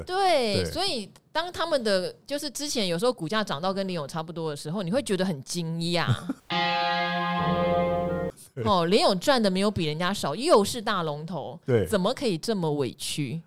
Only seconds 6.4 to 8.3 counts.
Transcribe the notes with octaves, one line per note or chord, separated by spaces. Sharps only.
F3 F4 G#5
F#1 F2 D#3
D#4 A#4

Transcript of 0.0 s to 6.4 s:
对，所以当他们的就是之前有时候股价涨到跟联勇差不多的时候，你会觉得很惊讶。